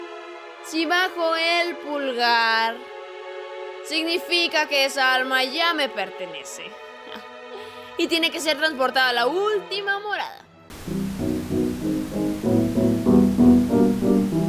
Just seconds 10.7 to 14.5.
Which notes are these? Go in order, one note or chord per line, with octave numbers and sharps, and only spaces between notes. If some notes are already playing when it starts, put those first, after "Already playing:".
E3 G3 C4
F#2 D#3 F#3 B3
F#2 D#3 F#3 B3
D#3 G#3 C4
D#3 G#3 C4
A2 F#3 B3 E4
A2 F#3 B3 E4
E2 B2 G3 B3
E2 B2 G3 B3
B2 G3 A#3 D4
B2 G3 A#3 D4
E3 G3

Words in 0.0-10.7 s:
si bajo el pulgar, significa que esa alma ya me pertenece. y tiene que ser transportada a la última morada.